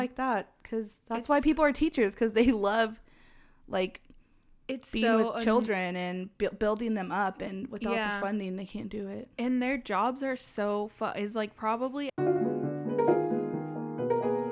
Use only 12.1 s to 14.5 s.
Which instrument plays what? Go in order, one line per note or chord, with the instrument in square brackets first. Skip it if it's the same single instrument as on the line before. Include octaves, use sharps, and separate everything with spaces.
[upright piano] D3 F#4
F4
F#4
G#3 B3
D3
G#3 B3 B4
A#4
D#3 F4 G#4
G#3 B3
D#3
A#3
B2 B4
A#4
A#3 G#4 B4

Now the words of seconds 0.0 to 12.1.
like that because that's why people are teachers because they love like It's being so with children and bu- building them up and without Yeah. the funding they can't do it and their jobs are so fu- is like probably